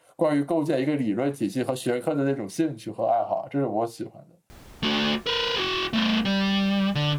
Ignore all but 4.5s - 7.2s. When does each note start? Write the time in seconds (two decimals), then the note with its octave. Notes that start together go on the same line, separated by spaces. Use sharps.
4.83 A3 F#4
5.26 A#4 B4
5.56 F#4 G#4
5.93 A3 B3
6.25 G3
6.95 D3